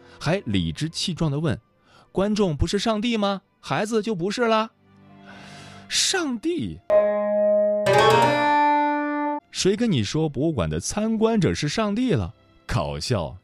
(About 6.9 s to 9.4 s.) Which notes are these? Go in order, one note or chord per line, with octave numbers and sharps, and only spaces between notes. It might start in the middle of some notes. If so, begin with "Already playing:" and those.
Already playing: G#3
G3
G#3
A3
A#3
D4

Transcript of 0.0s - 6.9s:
还理直气壮地问：“观众不是上帝吗？孩子就不是啦？”上帝？